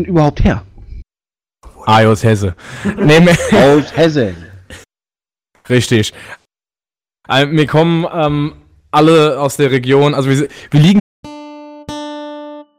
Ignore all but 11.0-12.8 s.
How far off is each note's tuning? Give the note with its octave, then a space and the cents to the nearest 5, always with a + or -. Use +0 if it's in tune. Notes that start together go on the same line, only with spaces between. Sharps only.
D4 +15
D4 +15